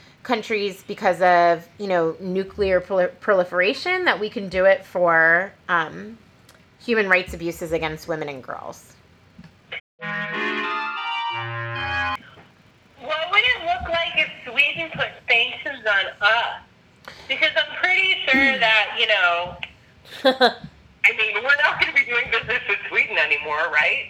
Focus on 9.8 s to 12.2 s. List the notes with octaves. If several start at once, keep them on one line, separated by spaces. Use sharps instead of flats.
E3 G#3
A3 D4 F4 F#4 G#4
A5 D6 D#6 F6 A6
G5 A#5 B5 D6
A#2
F2 G#5 C6 F#6 G#6